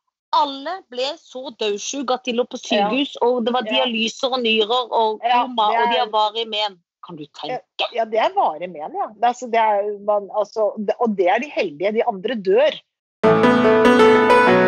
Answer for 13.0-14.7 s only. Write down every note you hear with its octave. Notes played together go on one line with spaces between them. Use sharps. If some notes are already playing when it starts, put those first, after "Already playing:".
A2 E3 A3
B3
A3
B3
A4
A4
B4
B2 F#3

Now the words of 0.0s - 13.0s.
Alle ble så dødsjuke at de lå på sykehus, og det var dialyser og nyrer og koma, ja, er- og de har varig men. Kan du tenke? Ja, det er varig men, ja. Det, er altså, det er, man, altså, det, og det er de heldige. De andre dør.